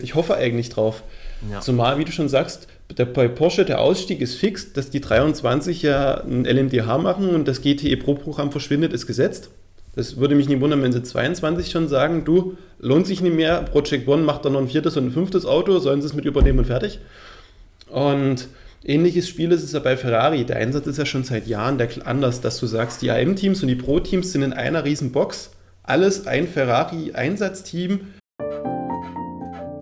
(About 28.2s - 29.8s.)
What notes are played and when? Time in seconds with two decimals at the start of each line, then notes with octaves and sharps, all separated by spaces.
28.39 D2 D5
28.64 C3 F3 D4 G5
28.90 F2 A#5
29.16 F3 A#3 D4 A#5
29.40 F2 G5
29.58 D5
29.66 D3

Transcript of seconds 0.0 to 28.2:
Ich hoffe eigentlich drauf. Ja. Zumal, wie du schon sagst, der, bei Porsche der Ausstieg ist fix, dass die 23 ja ein LMDH machen und das GTE Pro-Programm verschwindet, ist gesetzt. Das würde mich nicht wundern, wenn sie 22 schon sagen, du, lohnt sich nicht mehr, Project One macht dann noch ein viertes und ein fünftes Auto, sollen sie es mit übernehmen und fertig. Und ähnliches Spiel ist es ja bei Ferrari. Der Einsatz ist ja schon seit Jahren der, anders, dass du sagst, die AM-Teams und die Pro-Teams sind in einer riesen Box. Alles ein Ferrari-Einsatzteam